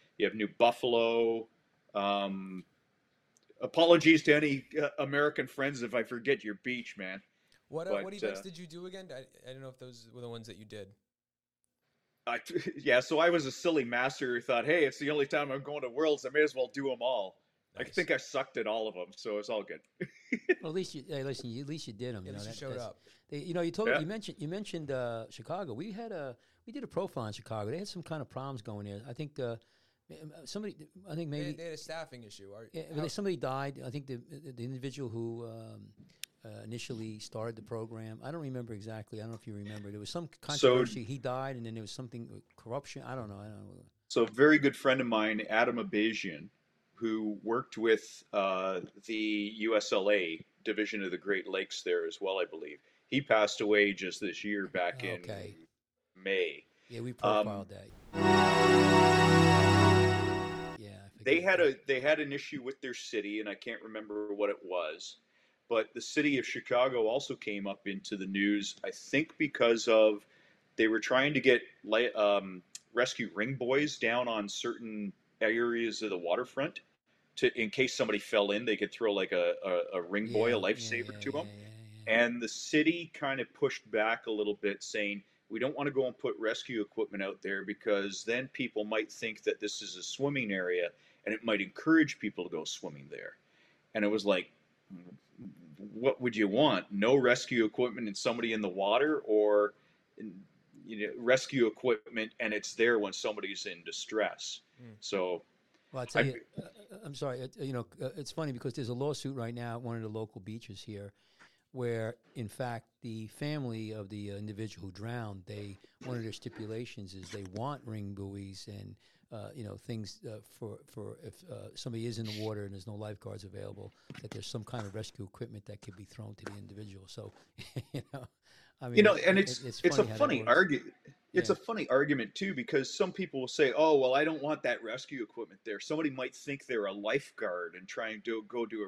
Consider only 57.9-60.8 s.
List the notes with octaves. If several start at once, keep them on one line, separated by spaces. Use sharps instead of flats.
G2 E3 F#4 A#5 A#6 E7